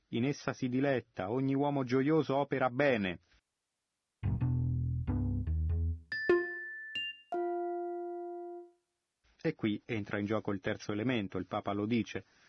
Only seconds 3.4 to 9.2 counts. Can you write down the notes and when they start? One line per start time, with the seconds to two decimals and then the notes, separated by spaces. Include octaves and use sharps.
4.23 G1 C#2 F#2 A#2
4.41 E1 B2 D4
5.07 C2 G2 B3 D4
5.47 D#2
5.69 E2
6.12 A6
6.29 F4
6.95 F7
7.32 F4 F5